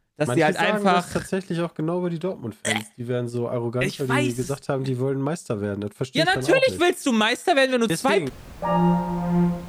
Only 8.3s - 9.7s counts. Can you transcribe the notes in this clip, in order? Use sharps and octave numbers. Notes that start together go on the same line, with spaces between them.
F3 D5 G#5 A#5